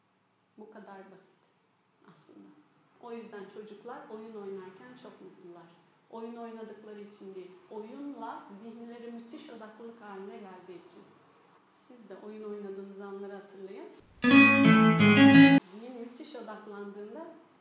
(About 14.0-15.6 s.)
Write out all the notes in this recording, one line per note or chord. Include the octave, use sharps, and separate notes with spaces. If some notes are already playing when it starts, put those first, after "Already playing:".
B3
A2 C#4
E3 A3
A2 G#3
C#4
E3 C#4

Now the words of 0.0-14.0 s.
Bu kadar basit aslında. O yüzden çocuklar oyun oynarken çok mutlular. Oyun oynadıkları için değil, oyunla zihinleri müthiş odaklılık haline geldiği için. Siz de oyun oynadığınız anları hatırlayın.